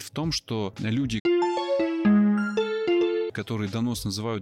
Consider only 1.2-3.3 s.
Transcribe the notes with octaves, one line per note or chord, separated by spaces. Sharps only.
F4
A5
C#5
E4
G#3
F6
A4
F4
A4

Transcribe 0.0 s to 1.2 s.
в том, что люди,